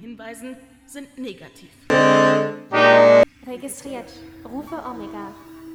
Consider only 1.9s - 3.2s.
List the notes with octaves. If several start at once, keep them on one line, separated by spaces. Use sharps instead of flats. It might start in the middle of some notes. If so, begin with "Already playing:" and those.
Already playing: D3 G#3 C4
A#2 G#3 D4 D#4 G4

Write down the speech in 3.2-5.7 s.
Registriert. Rufe Omega.